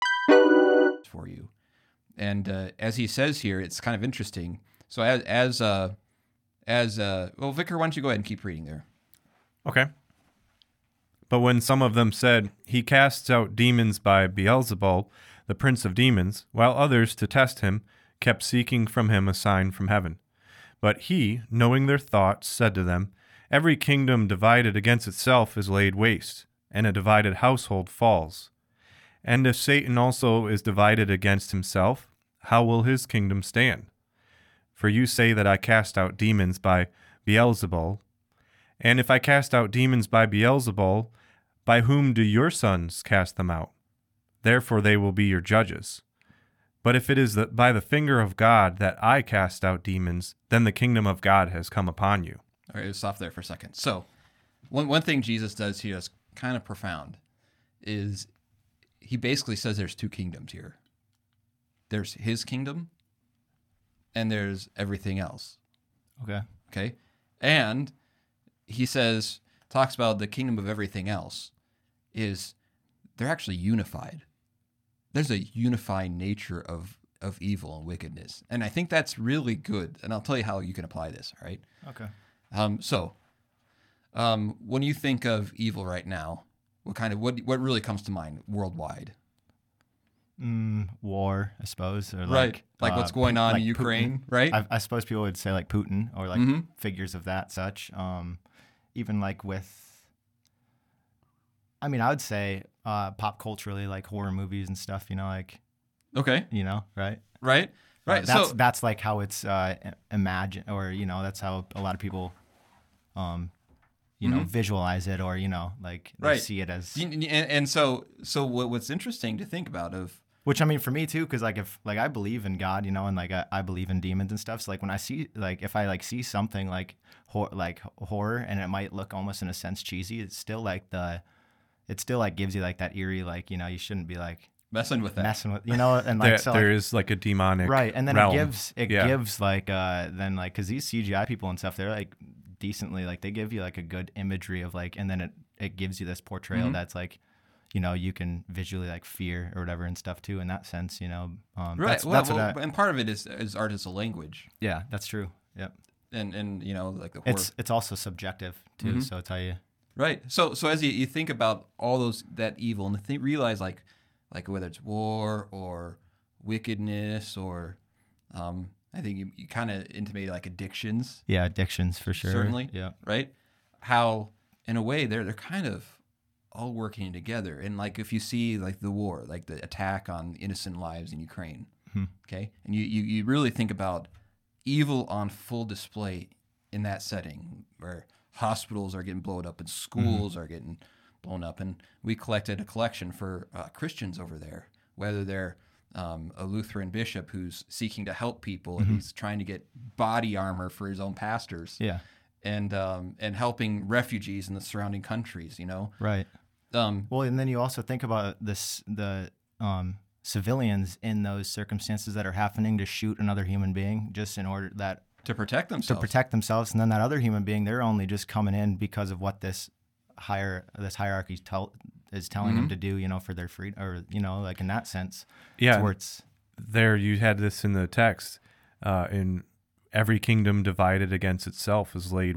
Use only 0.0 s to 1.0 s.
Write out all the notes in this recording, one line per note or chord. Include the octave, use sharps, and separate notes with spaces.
B5 G6
D4 D#4 F#4 G4 B4 F#6